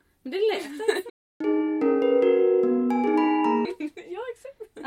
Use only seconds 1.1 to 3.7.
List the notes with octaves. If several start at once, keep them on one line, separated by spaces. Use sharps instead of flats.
D#4 G#4
C#4 A#4
B4
F#4 A#4
B3
G#5
D#4 G#4
B5
A#3 A#5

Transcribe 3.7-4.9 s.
ja exakt.